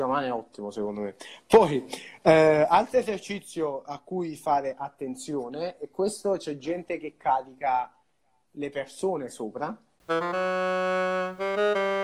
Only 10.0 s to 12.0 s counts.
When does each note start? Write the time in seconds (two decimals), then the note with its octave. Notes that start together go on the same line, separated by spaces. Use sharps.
10.09 E3
10.21 F3
10.33 F#3
11.39 G3
11.56 G#3
11.75 G3